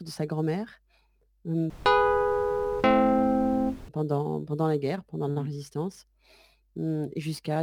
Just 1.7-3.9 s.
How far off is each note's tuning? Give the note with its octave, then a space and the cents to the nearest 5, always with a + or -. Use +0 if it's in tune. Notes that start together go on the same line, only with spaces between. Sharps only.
G#4 -10 B4 +0
A3 -25 C4 +0 E4 +0